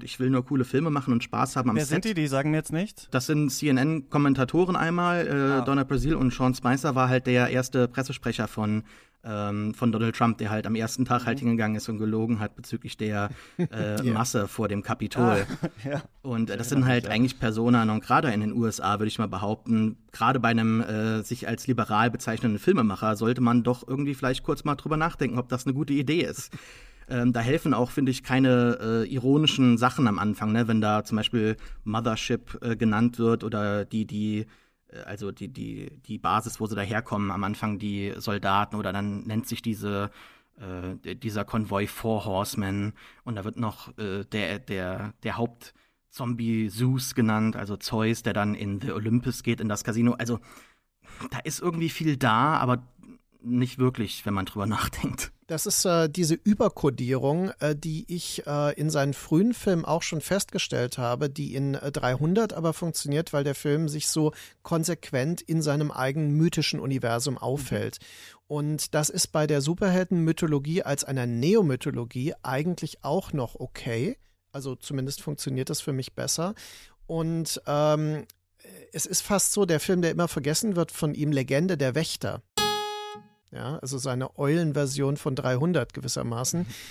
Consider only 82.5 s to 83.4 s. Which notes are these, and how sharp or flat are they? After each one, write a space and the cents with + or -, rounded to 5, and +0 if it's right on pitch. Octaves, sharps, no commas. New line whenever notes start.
G#4 +10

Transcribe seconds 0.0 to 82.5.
ich will nur coole Filme machen und Spaß haben am Wer Set. sind die? Die sagen mir jetzt nicht. Das sind CNN-Kommentatoren einmal, äh, ah. Donna Brazil und Sean Spicer war halt der erste Pressesprecher von ähm, von Donald Trump, der halt am ersten Tag mhm. halt hingegangen ist und gelogen hat bezüglich der äh, yeah. Masse vor dem Kapitol. Ah, ja. Und äh, das sind halt eigentlich Personen und gerade in den USA würde ich mal behaupten, gerade bei einem äh, sich als liberal bezeichnenden Filmemacher sollte man doch irgendwie vielleicht kurz mal drüber nachdenken, ob das eine gute Idee ist. Ähm, da helfen auch, finde ich, keine äh, ironischen Sachen am Anfang, ne? wenn da zum Beispiel Mothership äh, genannt wird oder die, die, äh, also die, die, die Basis, wo sie daherkommen, am Anfang die Soldaten oder dann nennt sich diese äh, dieser Konvoi Four Horsemen und da wird noch äh, der, der, der Haupt Zombie Zeus genannt, also Zeus, der dann in The Olympus geht, in das Casino. Also da ist irgendwie viel da, aber nicht wirklich, wenn man drüber nachdenkt. Das ist äh, diese Überkodierung, äh, die ich äh, in seinen frühen Filmen auch schon festgestellt habe, die in äh, 300 aber funktioniert, weil der Film sich so konsequent in seinem eigenen mythischen Universum auffällt. Mhm. Und das ist bei der Superheldenmythologie als einer Neomythologie eigentlich auch noch okay. Also zumindest funktioniert das für mich besser. Und ähm, es ist fast so, der Film, der immer vergessen wird von ihm, Legende der Wächter,